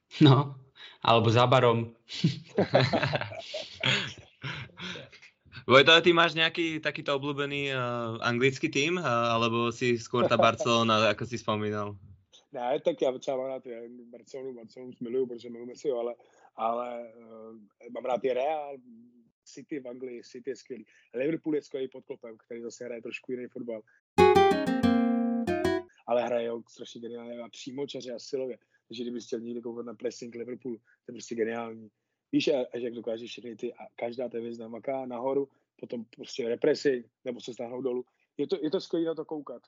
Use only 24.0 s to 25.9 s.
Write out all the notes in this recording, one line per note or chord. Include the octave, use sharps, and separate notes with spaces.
F#4 G#4
F4 G4
C#4 D#4
A#3 C4
A#3 C4
D#4 F4
E4 F#4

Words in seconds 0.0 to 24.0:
No, alebo za barom. Vojto, ty máš nějaký takýto obľúbený uh, anglický tým, uh, alebo si skôr ta Barcelona, jako si vzpomínal? Ne, tak já třeba mám rád Barcelonu, Barcelonu miluju, protože miluji si, ale, ale uh, mám rád i Real, City v Anglii, City je skvělý. Liverpool je skvělý pod klopem, který zase hraje trošku jiný fotbal,